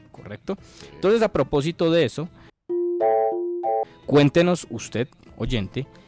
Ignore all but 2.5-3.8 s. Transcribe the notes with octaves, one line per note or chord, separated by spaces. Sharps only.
F4
A4 C#5 E5 G5
F4
A4 C#5 E5 G5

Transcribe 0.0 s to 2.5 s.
Correcto. Entonces, a propósito de eso,